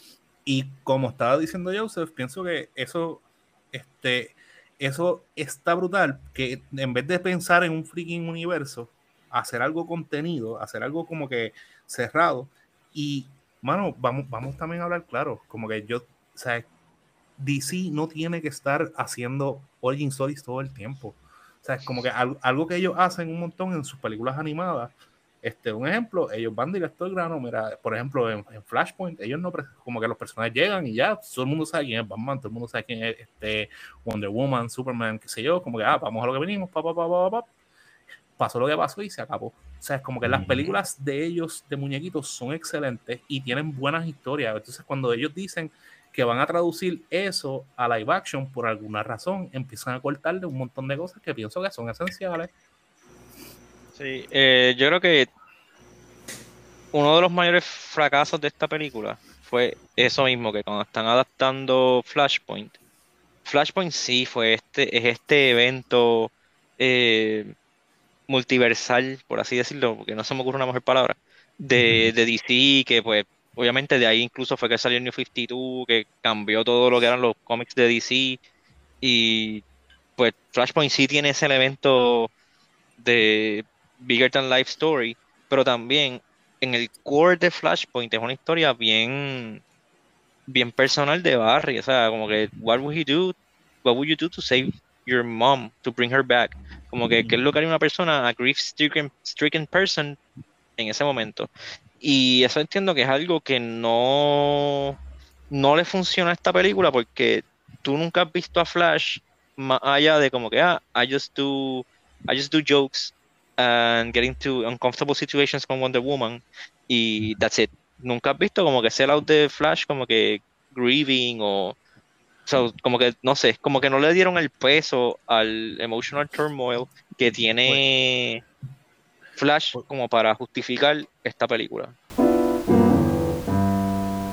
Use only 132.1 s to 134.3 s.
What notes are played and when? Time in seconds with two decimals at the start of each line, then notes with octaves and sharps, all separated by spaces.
132.18 B3 D4 E4 F4
132.68 G2 A#2 F#3 A#3 B3
132.89 G1 E2
133.48 G2